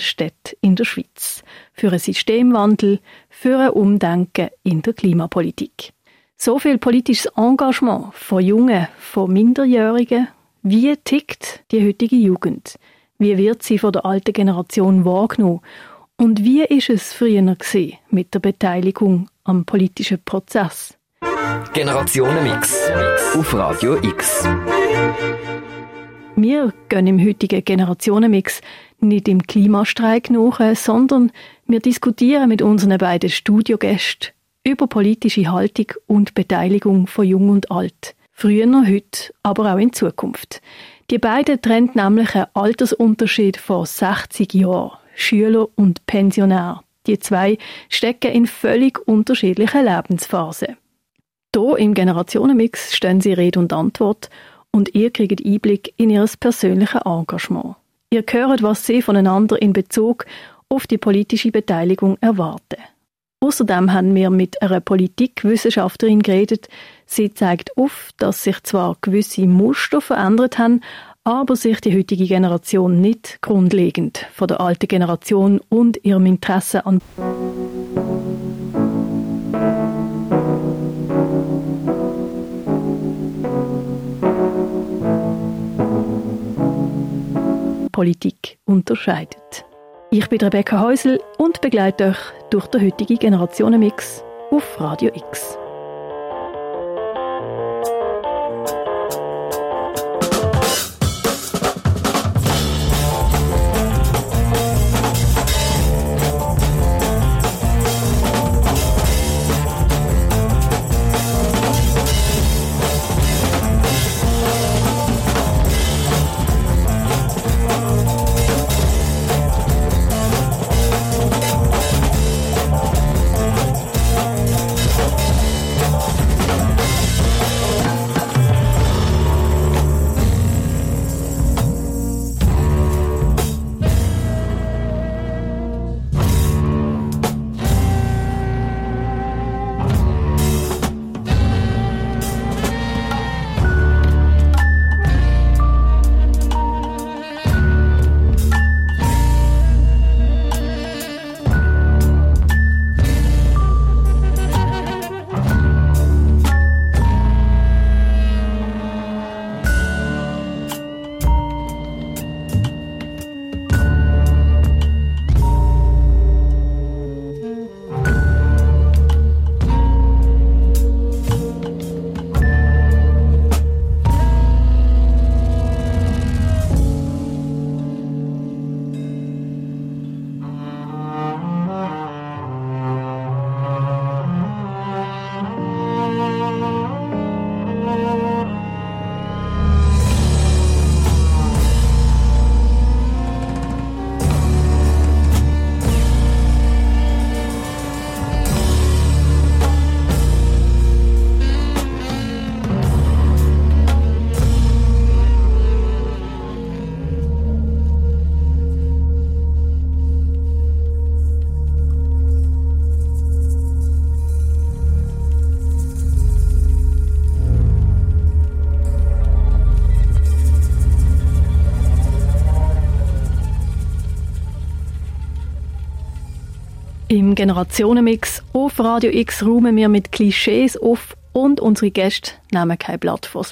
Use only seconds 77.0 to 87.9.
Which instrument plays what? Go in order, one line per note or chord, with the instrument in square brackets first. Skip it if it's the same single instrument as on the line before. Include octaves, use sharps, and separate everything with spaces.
[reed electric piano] F#3 B3 F#4
C#3 F#3 A3
A2 E3 A3 C#4 E4
D#3 A3 E4
D#3 F#3 B3
D#3 F#3 C#4 F#4
F#3 B3 E4
D#3 G#3 C#4 F#4
C#3 F#3 B3
F#3 A3 D#4 F#4
A2 E3 A3 E4
A2 G#3 B3
C#3 E3 G#3 C#4
F#3 A3 C#4 E4